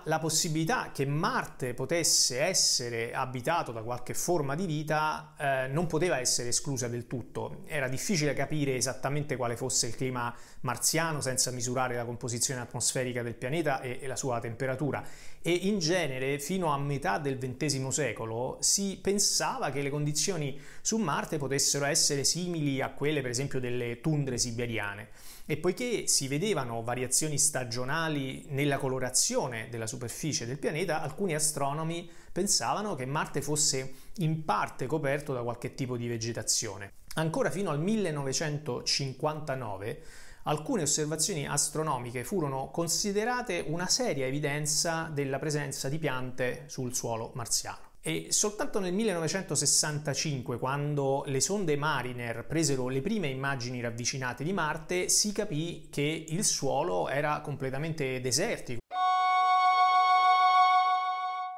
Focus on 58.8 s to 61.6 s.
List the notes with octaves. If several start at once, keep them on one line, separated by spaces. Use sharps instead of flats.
F#5 C#6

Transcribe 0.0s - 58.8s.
la possibilità che Marte potesse essere abitato da qualche forma di vita eh, non poteva essere esclusa del tutto. Era difficile capire esattamente quale fosse il clima marziano senza misurare la composizione atmosferica del pianeta e, e la sua temperatura e in genere fino a metà del XX secolo si pensava che le condizioni su Marte potessero essere simili a quelle per esempio delle tundre siberiane. E poiché si vedevano variazioni stagionali nella colorazione della superficie del pianeta, alcuni astronomi pensavano che Marte fosse in parte coperto da qualche tipo di vegetazione. Ancora fino al 1959 alcune osservazioni astronomiche furono considerate una seria evidenza della presenza di piante sul suolo marziano. E soltanto nel 1965, quando le sonde Mariner presero le prime immagini ravvicinate di Marte, si capì che il suolo era completamente desertico